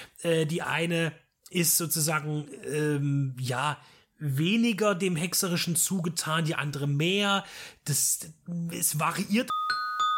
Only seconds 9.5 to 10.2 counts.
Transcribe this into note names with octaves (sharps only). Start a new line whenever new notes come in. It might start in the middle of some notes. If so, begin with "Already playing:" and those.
Already playing: D#6
F#6
D#6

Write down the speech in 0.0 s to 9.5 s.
Äh, die eine ist sozusagen, ähm, ja, weniger dem Hexerischen zugetan, die andere mehr. Das, es variiert